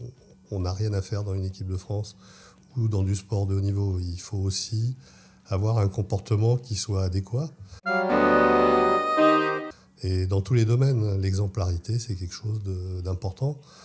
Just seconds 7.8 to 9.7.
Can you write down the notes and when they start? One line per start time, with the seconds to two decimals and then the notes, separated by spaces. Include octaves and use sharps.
7.86 F#3 G3 F5
8.10 D2 B3 D#5
9.17 D#3 D#4 G4 C5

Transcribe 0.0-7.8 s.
on n'a rien à faire dans une équipe de France ou dans du sport de haut niveau. Il faut aussi avoir un comportement qui soit adéquat.